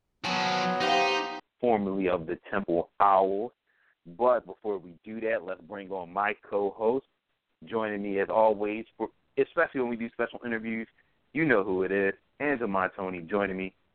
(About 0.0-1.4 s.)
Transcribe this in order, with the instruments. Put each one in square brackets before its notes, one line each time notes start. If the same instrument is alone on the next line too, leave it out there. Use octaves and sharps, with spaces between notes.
[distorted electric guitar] F3 F#4 [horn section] F#3 [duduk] B3 [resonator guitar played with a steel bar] G#5 A5
[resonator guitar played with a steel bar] A#3 F5 [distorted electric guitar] D#4 [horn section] G4 C5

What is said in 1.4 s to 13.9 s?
formerly of the Temple Owls. But before we do that, let's bring on my co-host, joining me as always, for, especially when we do special interviews. You know who it is, Angela Montoni, joining me